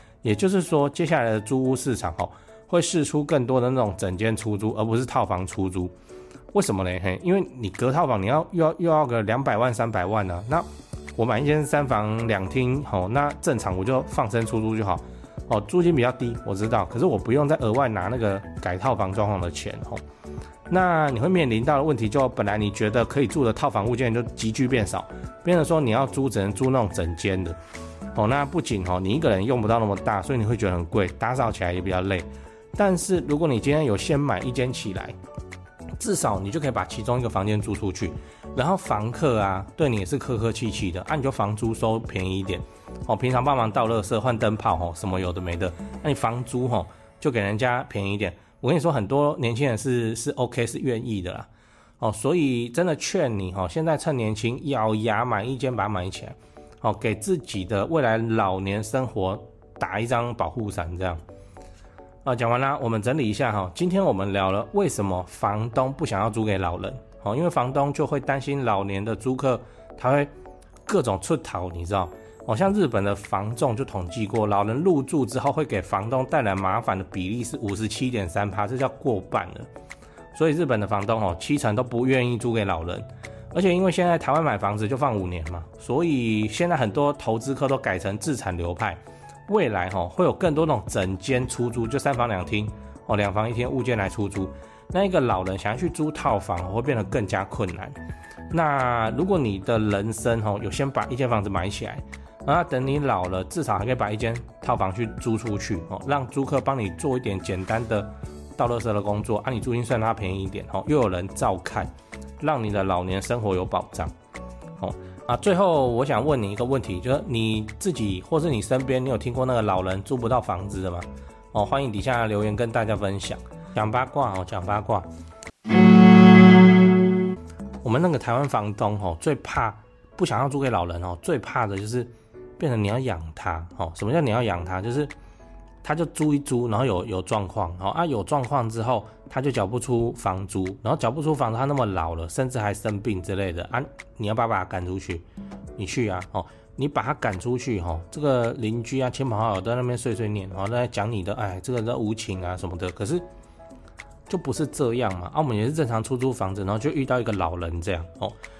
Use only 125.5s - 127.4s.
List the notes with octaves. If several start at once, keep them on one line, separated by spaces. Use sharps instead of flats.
A2 F#3